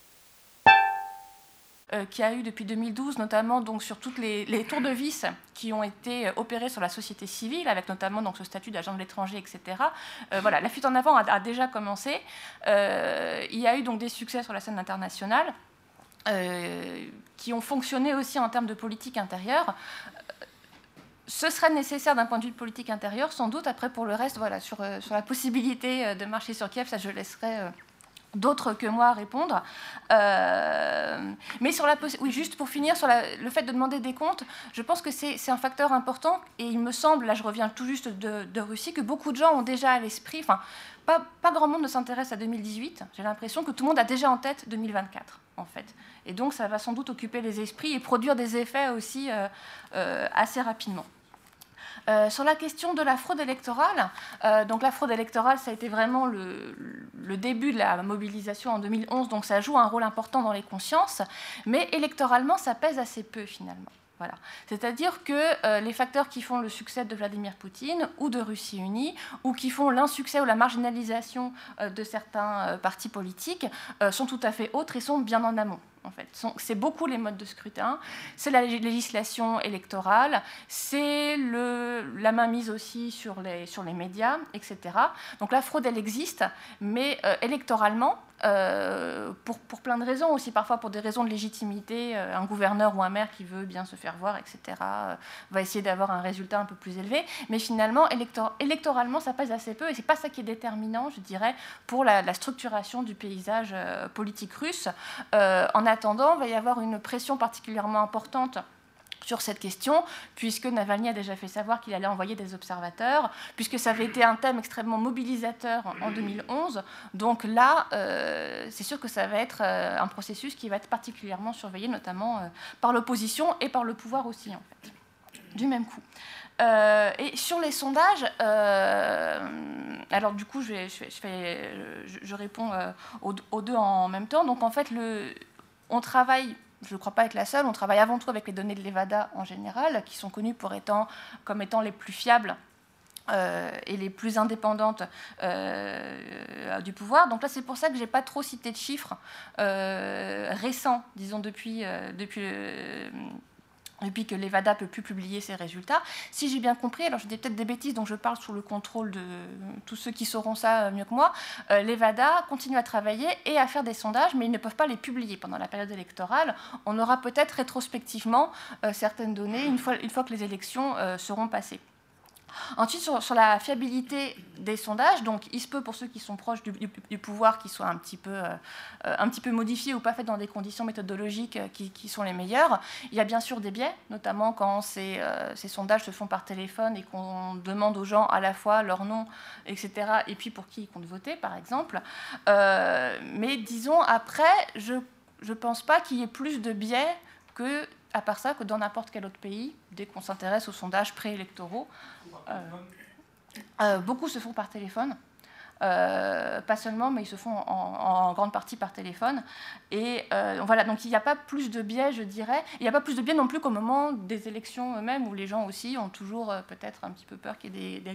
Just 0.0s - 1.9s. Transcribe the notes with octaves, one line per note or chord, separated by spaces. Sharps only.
G5 A5